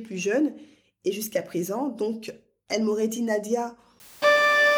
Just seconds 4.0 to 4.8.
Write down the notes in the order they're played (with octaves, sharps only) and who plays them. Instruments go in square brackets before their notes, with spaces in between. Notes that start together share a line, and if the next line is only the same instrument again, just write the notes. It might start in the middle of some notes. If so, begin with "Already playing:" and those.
[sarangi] D5